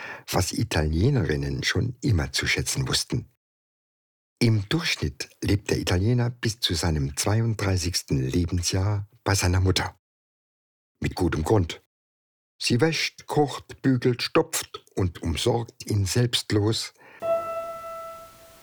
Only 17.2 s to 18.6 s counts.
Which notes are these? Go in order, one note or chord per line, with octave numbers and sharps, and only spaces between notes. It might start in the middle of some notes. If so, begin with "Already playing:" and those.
E5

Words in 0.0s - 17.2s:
was Italienerinnen schon immer zu schätzen wussten. Im Durchschnitt lebt der Italiener bis zu seinem 32. Lebensjahr bei seiner Mutter. Mit gutem Grund. Sie wäscht, kocht, bügelt, stopft und umsorgt ihn selbstlos,